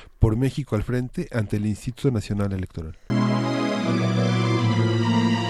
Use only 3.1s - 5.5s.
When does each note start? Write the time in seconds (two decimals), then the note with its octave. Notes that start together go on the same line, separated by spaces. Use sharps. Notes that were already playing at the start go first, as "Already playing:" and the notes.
Already playing: B2 G#3 C#4 E4 C6
3.37 D#6
3.76 A#2 F#3 B3 E4 D6
4.15 C6
4.54 A2 F3 A#3 B5
4.94 A#5